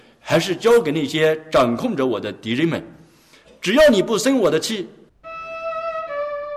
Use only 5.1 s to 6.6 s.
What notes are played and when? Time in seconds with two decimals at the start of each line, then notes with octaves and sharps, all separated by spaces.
5.25 E5
6.09 D5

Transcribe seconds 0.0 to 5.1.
还是交给那些掌控着我的敌人们？只要你不生我的气，